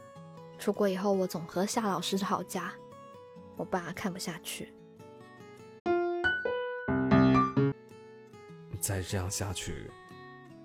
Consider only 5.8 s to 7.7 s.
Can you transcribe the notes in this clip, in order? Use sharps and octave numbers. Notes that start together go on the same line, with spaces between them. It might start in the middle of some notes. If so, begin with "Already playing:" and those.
F4
F#6
B4
C2
C2
D6
C#3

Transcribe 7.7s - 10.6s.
再这样下去，